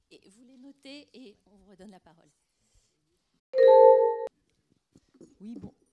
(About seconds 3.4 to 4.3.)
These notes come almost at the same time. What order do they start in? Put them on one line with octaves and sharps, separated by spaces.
C5 A#4 G#4 A5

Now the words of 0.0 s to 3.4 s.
vous les notez et on vous redonne la parole.